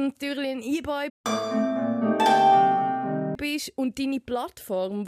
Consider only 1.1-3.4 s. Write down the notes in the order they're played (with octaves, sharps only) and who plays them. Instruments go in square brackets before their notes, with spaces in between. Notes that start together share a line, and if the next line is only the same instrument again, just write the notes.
[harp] A2 [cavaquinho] D6
[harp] A3 C4
A#2
A3 D#4 G4
[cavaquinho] A5
[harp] D2 [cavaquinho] G5
[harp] C3 F#3
C3
D#3 G3 C4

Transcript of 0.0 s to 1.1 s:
natürlich ein E-Boy